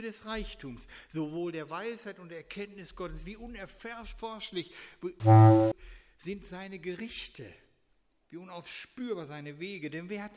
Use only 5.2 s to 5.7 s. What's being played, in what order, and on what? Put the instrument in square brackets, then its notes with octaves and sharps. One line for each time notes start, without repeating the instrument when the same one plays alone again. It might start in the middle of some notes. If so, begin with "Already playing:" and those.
[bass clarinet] A2